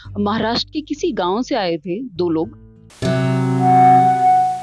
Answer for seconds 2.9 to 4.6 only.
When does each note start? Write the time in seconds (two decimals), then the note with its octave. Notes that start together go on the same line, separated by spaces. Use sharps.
3.02 C3 F#3
3.59 F#5